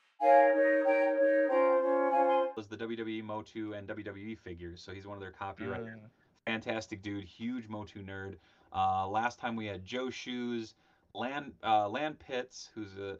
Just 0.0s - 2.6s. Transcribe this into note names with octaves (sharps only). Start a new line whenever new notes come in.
D#4 A#4 C#5 F5 G#5
D#4 A#4 C#5
D#4 A#4 C#5 G5 A#5
D#4 A#4 C#5
C#4 F4 C5 G5 A#5
C#4 F4 C5
C#4 F4 C5 F5 G#5
G#5 C6